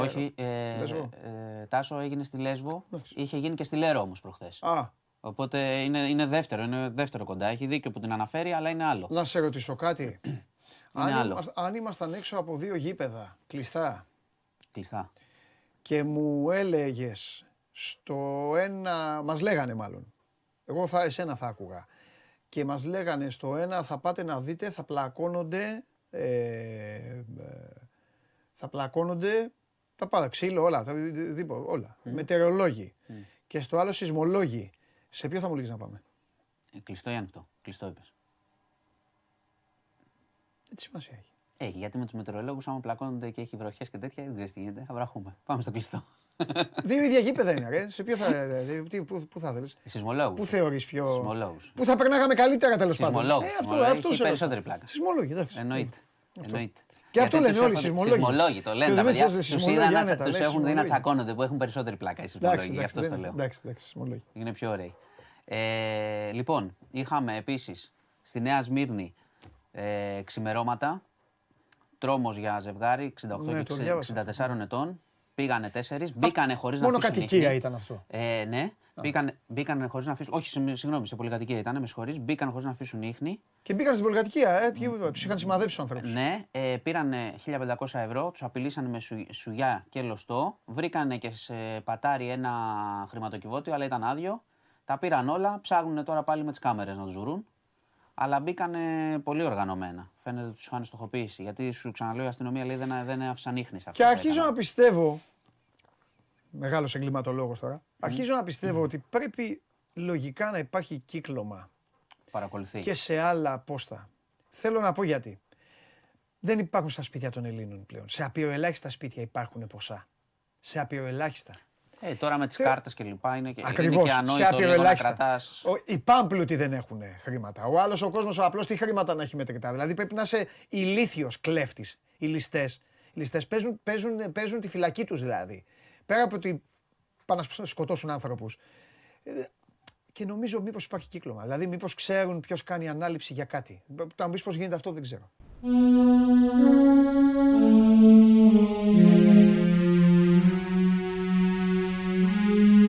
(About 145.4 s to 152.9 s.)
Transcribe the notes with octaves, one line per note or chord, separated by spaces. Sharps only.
B3
C#4
A3
G#3
F3
F#3
F#3
G#3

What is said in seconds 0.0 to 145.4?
Όχι, ε, Λέσβο. ε, Τάσο έγινε στη Λέσβο. Είχε γίνει και στη Λέρο όμως προχθές. Α, Οπότε είναι, είναι δεύτερο, είναι δεύτερο κοντά. Έχει δίκιο που την αναφέρει, αλλά είναι άλλο. Να σε ρωτήσω κάτι. αν, άλλο. ήμασταν- αν ήμασταν έξω από δύο γήπεδα κλειστά Κλειστά. και μου έλεγες στο ένα. Μας λέγανε μάλλον. Εγώ θα, εσένα θα άκουγα. Και μας λέγανε στο ένα θα πάτε να δείτε, θα πλακώνονται. Ε, ε, θα πλακώνονται τα πάντα, ξύλο, όλα, τα, δι- δι- δίπο- όλα. Μετεωρολόγοι. Και στο άλλο σεισμολόγοι. Σε ποιο θα μου λύγεις να πάμε; Ε, Κλειστό ή ανοιχτό. Κλειστό είπες. Ε, Τι σημασία έχει; Έχει, γιατί με τους μετεωρολόγους, άμα πλακώνονται και έχει βροχές και τέτοια, δεν ξέρεις τι γίνεται. Θα βραχούμε. Πάμε στο κλειστό. Δύο ίδια γήπεδα είναι, ρε. Σε ποιο θα, ε, τι, πού, πού θα θέλεις; Σεισμολόγους. Πού θεωρείς πιο... Σεισμολόγους. Πού θα περνάγαμε καλύτερα τέλος πάντων. Σεισμολόγους. Ε, αυτό, Σεισμολόγοι. αυτός Έχει σε περισσότερη πλάκα. Σεισμολόγοι, εντάξει. Εννοείται. Εννοείται. Και αυτό Γιατί λένε τους όλοι οι έχουν- σεισμολόγοι. Σεισμολόγοι το λένε Και τα δεν παιδιά. είσαστε Τους σεισμολόγοι, είδα να άνετα, τους λες έχουν δει να σεισμολόγοι. τσακώνονται που έχουν περισσότερη πλάκα οι Εντάξει, σεισμολόγοι. Γι' εντάξει, αυτό το δεν- λέω. εντάξει, εντάξει, σεισμολόγοι. Είναι πιο ωραίοι. Ε, λοιπόν, είχαμε επίσης στη Νέα Σμύρνη ε, ξημερώματα. Τρόμος για ζευγάρι 68 Ναι, το και διάβασα. 64 ετών. Πήγανε τέσσερις, μπήκανε χωρίς να Μόνο αφήσουν κατοικία ίχνη. ήταν αυτό. Ε, ναι, μπήκανε, μπήκανε χωρίς να αφήσουν. Όχι, συγγνώμη, συγγνώμη, σε πολυκατοικία ήταν, με συγχωρείς. Μπήκαν χωρίς να αφήσουν ίχνη. Και μπήκαν στην πολυκατοικία, ε, τι- τους είχαν σημαδέψει τους ανθρώπους. Ναι, ε, πήρανε 1500 ευρώ, τους απειλήσανε με σου, σουγιά και λωστό. Βρήκανε και σε πατάρι ένα χρηματοκιβώτιο, αλλά ήταν άδειο. Τα πήραν όλα, ψάχνουν τώρα πάλι με τις κάμερες να τους βρουν. Αλλά μπήκανε πολύ οργανωμένα. Φαίνεται ότι τους είχαν στοχοποιήσει. Γιατί σου ξαναλέω η αστυνομία λέει δεν, δεν άφησαν ίχνη σε αυτό. Και που αρχίζω έκαναν. να πιστεύω, μεγάλος εγκληματολόγος τώρα, αρχίζω να πιστεύω ότι πρέπει λογικά να υπάρχει κύκλωμα Παρακολουθεί. και σε άλλα πόστα. Θέλω να πω γιατί. Δεν υπάρχουν στα σπίτια των Ελλήνων πλέον. Σε απειροελάχιστα σπίτια υπάρχουν ποσά. Σε απειροελάχιστα. Ε, τώρα με τις Θε- κάρτες και λοιπά είναι και, είναι Ακριβώς. και Σε ανόητο λίγο να απειροελάχιστα. κρατάς. Ο- Οι πάμπλουτοι δεν έχουν χρήματα. Ο άλλος ο κόσμος απλώ τι χρήματα να έχει μετρητά. Δηλαδή πρέπει να είσαι ηλίθιος κλέφτης. Οι ληστές. Οι ληστές παίζουν, παίζουν, παίζουν τη φυλακή τους δηλαδή. Πέρα από ότι πάνε να σκοτώσουν άνθρωπους. Και νομίζω μήπως υπάρχει κύκλωμα. Δηλαδή, μήπως ξέρουν ποιος κάνει ανάληψη για κάτι. Θα μου πεις πώς γίνεται αυτό, δεν ξέρω.